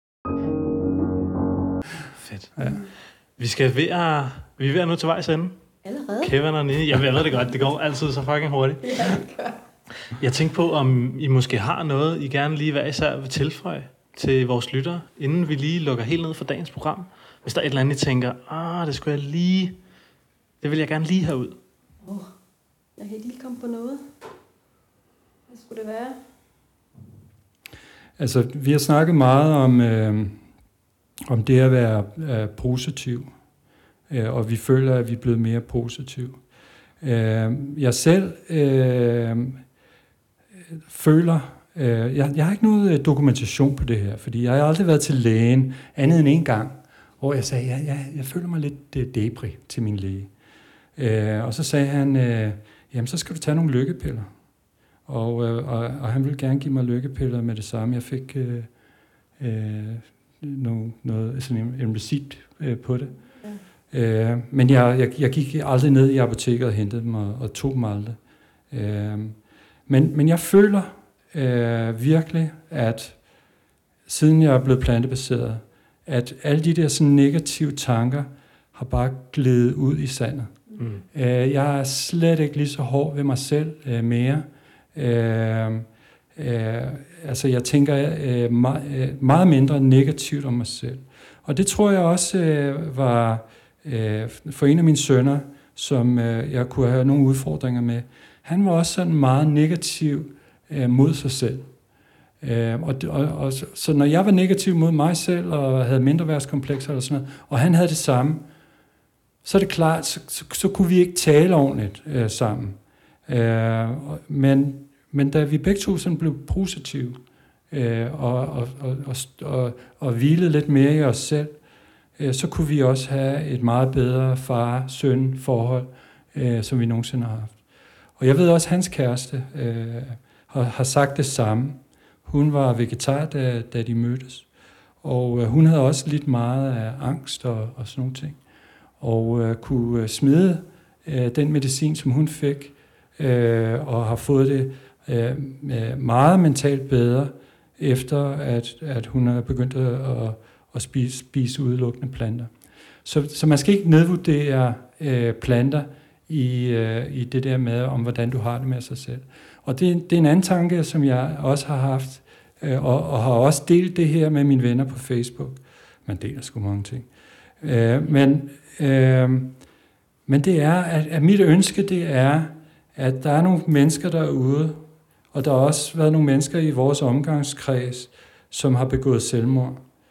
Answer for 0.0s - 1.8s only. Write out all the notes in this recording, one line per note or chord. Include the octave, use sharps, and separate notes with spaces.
F#1 D#6
D#3
F#1
F#2
F#2
F#1
F#1
F#1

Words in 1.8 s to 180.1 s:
Fedt. Ja. Vi skal ved at, vi er ved at nå til vejs ende. Allerede? Kevin og Nini. Jeg ved det godt, det går altid så fucking hurtigt. Ja, det gør. Jeg tænkte på, om I måske har noget, I gerne lige hver især vil tilføje til vores lyttere, inden vi lige lukker helt ned for dagens program. Hvis der er et eller andet, I tænker, ah, det skulle jeg lige, det vil jeg gerne lige have ud. Oh, jeg kan ikke lige komme på noget. Hvad skulle det være? Altså, vi har snakket meget om, øh, om det at være øh, positiv, øh, og vi føler, at vi er blevet mere positiv. Øh, jeg selv øh, føler, øh, jeg, jeg har ikke noget øh, dokumentation på det her, fordi jeg har aldrig været til lægen andet end en gang, hvor jeg sagde, ja, ja, jeg føler mig lidt øh, depri til min læge. Øh, og så sagde han, øh, jamen så skal du tage nogle lykkepiller. Og, øh, og, og han ville gerne give mig lykkepiller med det samme. Jeg fik øh, øh, noget, noget, sådan en, en receipt øh, på det. Ja. Øh, men jeg, jeg, jeg gik aldrig ned i apoteket og hentede dem og, og tog dem aldrig. Øh, men, men jeg føler øh, virkelig, at siden jeg er blevet plantebaseret, at alle de der sådan negative tanker har bare glidet ud i sandet. Mm. Øh, jeg er slet ikke lige så hård ved mig selv øh, mere. Øh, øh, altså jeg tænker øh, meget, øh, meget mindre negativt om mig selv. Og det tror jeg også øh, var øh, for en af mine sønner, som øh, jeg kunne have nogle udfordringer med. Han var også sådan meget negativ øh, mod sig selv. Øh, og, og, og, så, så når jeg var negativ mod mig selv og havde mindreværdskomplekser eller sådan noget, og han havde det samme, så er det klart, så, så, så kunne vi ikke tale ordentligt øh, sammen. Øh, men, men da vi begge to sådan blev positive, øh, og, og, og, og, og, og hvilede lidt mere i os selv, øh, så kunne vi også have et meget bedre far-søn forhold, øh, som vi nogensinde har haft. Og jeg ved også, at hans kæreste øh, har, har sagt det samme. Hun var vegetar, da, da de mødtes. Og øh, hun havde også lidt meget af angst og, og sådan nogle ting. Og øh, kunne øh, smide øh, den medicin, som hun fik, øh, og har fået det øh, øh meget mentalt bedre, efter at, at hun er begyndt at, at, at spise, spise udelukkende planter. Så, så man skal ikke nedvurdere øh, planter i, øh, i det der med, om hvordan du har det med sig selv. Og det, det er en anden tanke, som jeg også har haft, øh, og, og har også delt det her med mine venner på Facebook. Man deler sgu mange ting. Øh, men, øh, men det er, at, at mit ønske, det er, at der er nogle mennesker derude, og der har også været nogle mennesker i vores omgangskreds, som har begået selvmord.